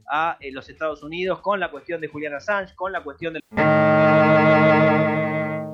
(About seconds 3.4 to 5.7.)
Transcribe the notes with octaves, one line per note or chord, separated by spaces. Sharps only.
A2 D#3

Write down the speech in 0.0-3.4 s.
a eh, los Estados Unidos con la cuestión de Julian Assange, con la cuestión de